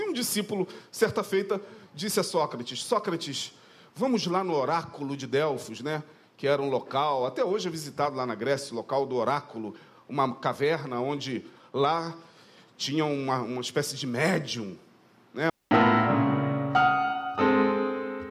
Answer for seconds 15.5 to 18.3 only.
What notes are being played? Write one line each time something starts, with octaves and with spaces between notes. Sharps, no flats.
A2 B3 F4 A#4 E6
A#2 C#3
F#5 D#6 F6
G#3 C4 A4 D#6